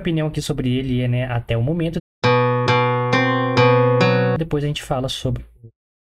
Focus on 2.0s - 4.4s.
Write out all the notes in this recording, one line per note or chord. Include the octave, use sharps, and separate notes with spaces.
B2
B2
C4
B2
F#3